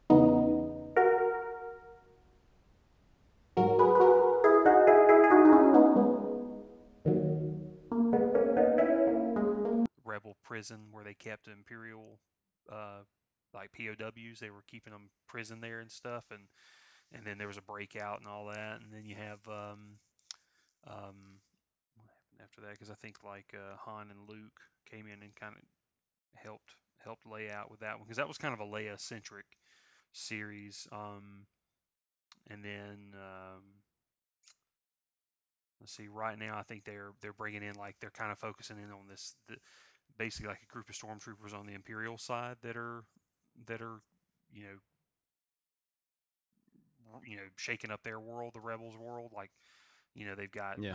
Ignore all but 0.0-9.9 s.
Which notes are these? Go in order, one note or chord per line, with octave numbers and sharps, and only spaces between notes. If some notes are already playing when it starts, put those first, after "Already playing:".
E2 C#3 E3 B3 D#4
F#4 A#4
G#2 F#3 F#4 A#4
G#4 B4
B4
F#4 A#4
E4 G#4
D#4 F#4
E4 G#4
E4 G#4
G#4
D#4 F#4
D#4
C#4 E4
B3 D#4
G#3 B3
D#2 D#3 F#3
A#3
G#3 B3
A#3 C#4
B3 D#4
C#4 E4
A#3
G#3
A#3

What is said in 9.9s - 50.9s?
rebel prison where they kept imperial uh like POWs. They were keeping them prison there and stuff, and and then there was a breakout and all that, and then you have um um what happened after that? Because I think like uh, Han and Luke came in and kind of helped helped lay out with that one because that was kind of a Leia centric series. Um, and then um, let's see, right now I think they're they're bringing in like they're kind of focusing in on this the, basically like a group of stormtroopers on the Imperial side that are that are you know you know shaking up their world, the Rebels world, like you know they've got Yeah.